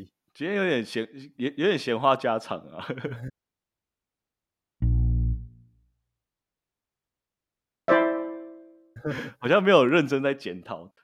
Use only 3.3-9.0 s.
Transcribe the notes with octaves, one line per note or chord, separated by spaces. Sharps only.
A#1
E4 C5 D5 E5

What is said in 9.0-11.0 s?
好像没有认真在检讨。